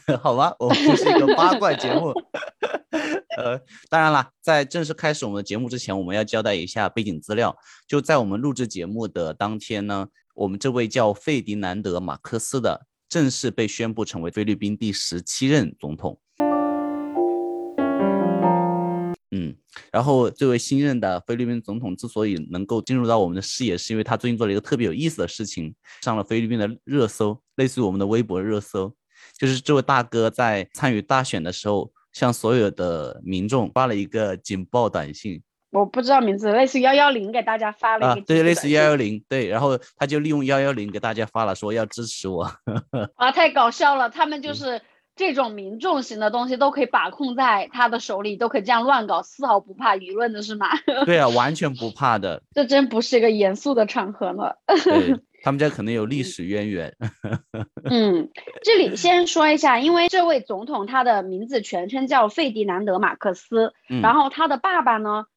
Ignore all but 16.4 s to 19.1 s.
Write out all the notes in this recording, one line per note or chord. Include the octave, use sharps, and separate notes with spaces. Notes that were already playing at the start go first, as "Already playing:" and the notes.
Already playing: D4 F4
C#5 G5 D6
F4 A#4 C#5 E5 G5
C#4 F4 A#4 C#5 E5 G5
G3
F3
F3 A#4 C#5 G5 A#5